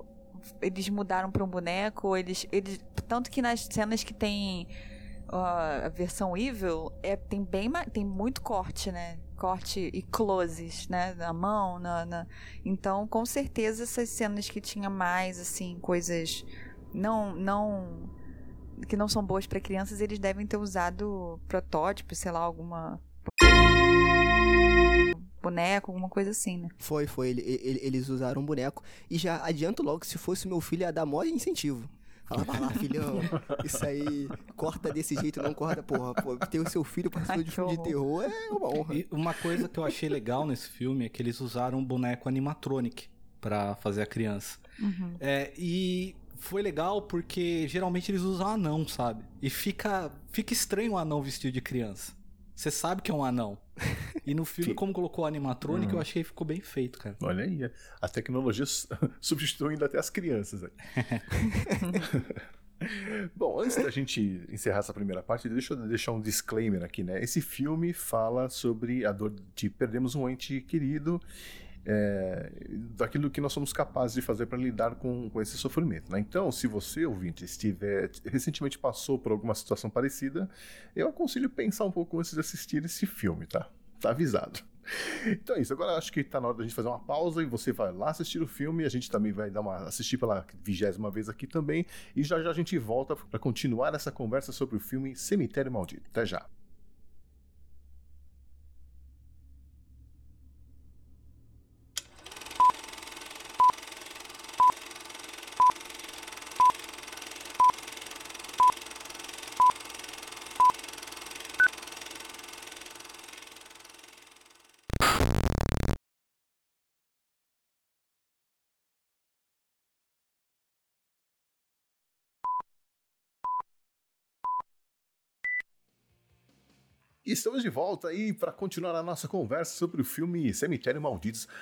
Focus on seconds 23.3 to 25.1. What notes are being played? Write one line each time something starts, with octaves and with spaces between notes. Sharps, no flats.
A1 F4 C6 A#6 D#7